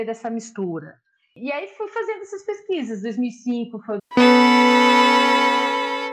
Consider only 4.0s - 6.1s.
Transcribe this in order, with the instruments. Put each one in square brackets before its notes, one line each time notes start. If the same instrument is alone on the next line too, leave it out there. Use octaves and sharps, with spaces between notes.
[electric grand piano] B3 [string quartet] C#4 A4 B4 [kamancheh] B5